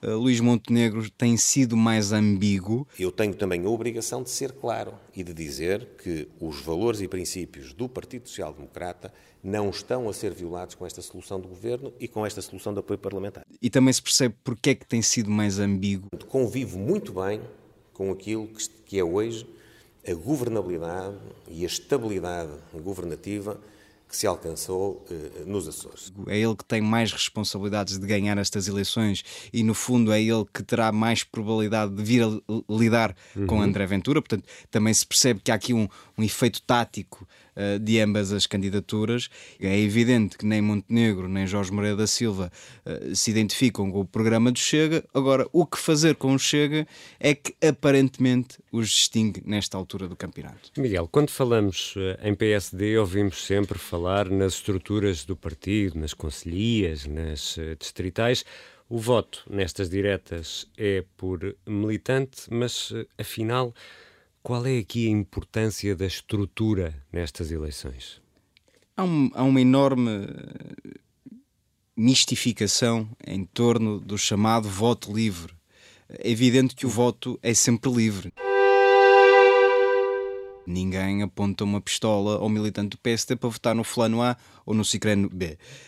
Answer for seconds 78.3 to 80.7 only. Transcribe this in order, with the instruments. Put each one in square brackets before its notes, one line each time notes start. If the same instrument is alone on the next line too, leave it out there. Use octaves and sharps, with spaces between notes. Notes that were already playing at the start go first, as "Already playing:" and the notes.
[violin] G4 B4